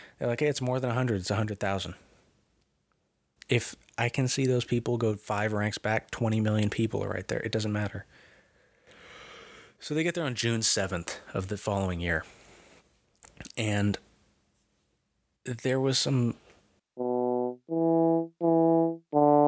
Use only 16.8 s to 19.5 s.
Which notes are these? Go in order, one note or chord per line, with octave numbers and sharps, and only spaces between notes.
B2
E3
E3
D3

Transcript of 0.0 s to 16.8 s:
They're like, hey, it's more than 100, it's 100,000 if I can see those people go five ranks back, 20 million people are right there. It doesn't matter. So they get there on June 7th of the following year. And there was some